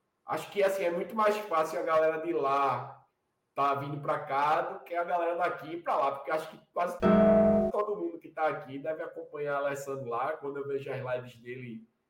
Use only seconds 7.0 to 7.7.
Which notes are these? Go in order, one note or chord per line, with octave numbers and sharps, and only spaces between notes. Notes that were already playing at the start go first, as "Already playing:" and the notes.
F#2 D#3 G#3 D#4 E5